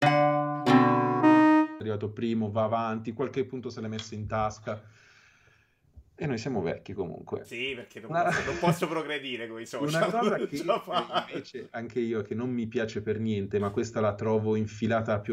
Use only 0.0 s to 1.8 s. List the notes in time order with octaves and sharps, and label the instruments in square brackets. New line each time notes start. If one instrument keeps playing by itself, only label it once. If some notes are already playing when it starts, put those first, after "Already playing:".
[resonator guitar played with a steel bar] D3 F#5
[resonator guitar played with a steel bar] B2 D3 C4 [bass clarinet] F#4
[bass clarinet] D#4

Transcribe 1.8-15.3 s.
arrivato primo, va avanti, qualche punto se l'è messo in tasca. E noi siamo vecchi comunque. Sì, perché non, una... posso, non posso progredire con i social. Una cosa che invece anche io, che non mi piace per niente, ma questa la trovo infilata più